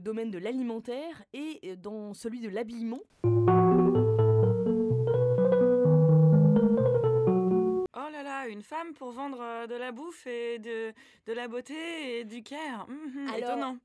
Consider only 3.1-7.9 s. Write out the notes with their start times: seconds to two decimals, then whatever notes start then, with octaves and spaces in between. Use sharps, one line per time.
3.24 A2 F4
3.48 F3 F#4
3.71 B3 G4
3.79 F#4
3.86 G4
3.95 A2 A4
4.19 A2 A4
4.42 F#3 A#4
4.66 A#3 A4
4.90 B2
5.07 A#4
5.14 B2 B4
5.38 F#3 B4
5.45 C5
5.52 B4
5.61 B3
5.85 D#3
6.08 D#3
6.32 G#3
6.56 A3 A#4
6.77 B2 C5
6.86 B4
6.94 A#4
7.03 B2 A4
7.27 F#3 F#4
7.51 A3 F#4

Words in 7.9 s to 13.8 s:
Oh là là, une femme pour vendre euh, de la bouffe et de, de la beauté et du care. Mhm, Alors, étonnant.